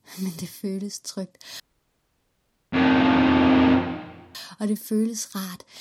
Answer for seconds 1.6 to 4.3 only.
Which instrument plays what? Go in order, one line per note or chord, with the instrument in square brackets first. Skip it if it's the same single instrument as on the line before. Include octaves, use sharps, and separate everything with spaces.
[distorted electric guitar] F2 D#3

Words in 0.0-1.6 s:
Men det føles trygt,